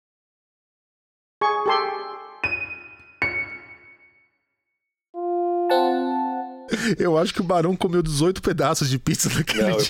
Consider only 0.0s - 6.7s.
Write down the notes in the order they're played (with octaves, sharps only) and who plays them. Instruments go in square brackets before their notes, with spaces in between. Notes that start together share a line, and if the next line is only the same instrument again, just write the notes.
[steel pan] G#4 C#6
G4 A4 C6
[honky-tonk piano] D#7
C#7
[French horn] F4
[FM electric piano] C4 F#5 A5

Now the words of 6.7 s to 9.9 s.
Eu acho que o Barão comeu 18 pedaços de pizza naquele Não, eu dia.